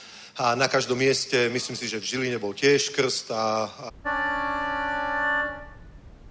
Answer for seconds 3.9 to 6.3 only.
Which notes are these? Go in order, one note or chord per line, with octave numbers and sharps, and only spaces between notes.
C#4 D4 D5